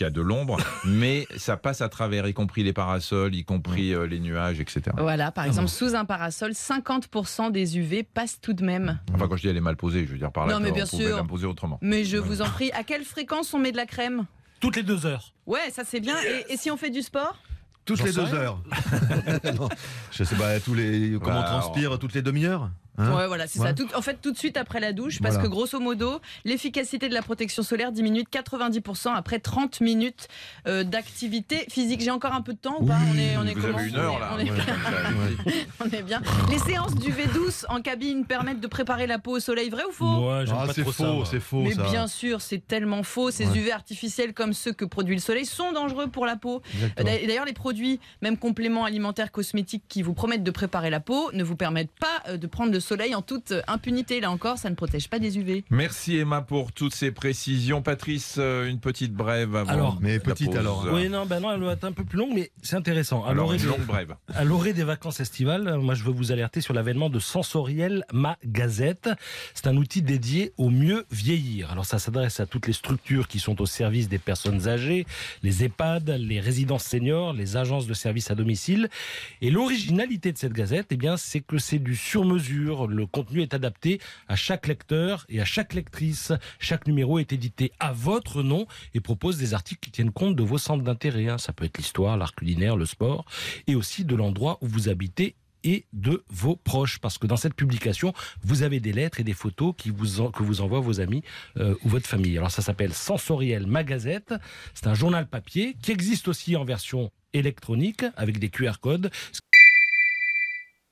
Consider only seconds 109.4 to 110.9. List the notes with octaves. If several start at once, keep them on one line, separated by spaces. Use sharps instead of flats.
B6 D7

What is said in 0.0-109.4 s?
y a de l'ombre, mais ça passe à travers, y compris les parasols, y compris euh, les nuages, etc. Voilà, par exemple, sous un parasol, 50% des UV passent tout de même. Enfin, quand je dis elle est mal posée, je veux dire par là Non, mais bien sûr. la poser autrement. Mais je vous en prie, à quelle fréquence on met de la crème? Toutes les deux heures. Ouais, ça c'est bien. Et, et si on fait du sport? Toutes les deux heures. Je sais pas, tous les, comment on Bah, transpire toutes les demi-heures? Hein Ouais, voilà, c'est Ouais. ça. Tout- en fait, tout de suite après la douche, parce Voilà. que grosso modo, l'efficacité de la protection solaire diminue de 90% après 30 minutes euh, d'activité physique. J'ai encore un peu de temps ou pas? On est, on est Vous comment avez une heure là. on est, Ouais, on bien. Les séances d'UV douce en cabine permettent de préparer la peau au soleil, vrai ou faux? Moi, j'aime Ah, c'est faux, c'est faux. Mais ça. bien sûr, c'est tellement faux. Ces Ouais. UV artificiels comme ceux que produit le soleil sont dangereux pour la peau. D'ailleurs, les produits, même compléments alimentaires cosmétiques qui vous promettent de préparer la peau, ne vous permettent pas euh, de prendre le soleil en toute euh, impunité. Là encore, ça ne protège pas des UV. Merci Emma pour toutes ces précisions. Patrice, euh, une petite brève avant. Alors, mais la petite pause. alors, hein. Oui, non, ben non, elle doit être un peu plus longue, mais c'est intéressant. À Alors, une des- longue brève. À l'orée des vacances estivales, moi je veux vous alerter sur l'avènement de Sensoriel Ma Gazette. C'est un outil dédié au mieux vieillir. Alors ça s'adresse à toutes les structures qui sont au service des personnes âgées, les EHPAD, les résidences seniors, les agences de services à domicile. Et l'originalité de cette gazette, eh bien, c'est que c'est du sur-mesure. Le contenu est adapté à chaque lecteur et à chaque lectrice. Chaque numéro est édité à votre nom et propose des articles qui tiennent compte de vos centres d'intérêt. hein. Ça peut être l'histoire, l'art culinaire, le sport et aussi de l'endroit où vous habitez et de vos proches. Parce que dans cette publication, vous avez des lettres et des photos que vous envoient vos amis euh, ou votre famille. Alors ça s'appelle Sensoriel Magazette. C'est un journal papier qui existe aussi en version électronique avec des QR codes, ce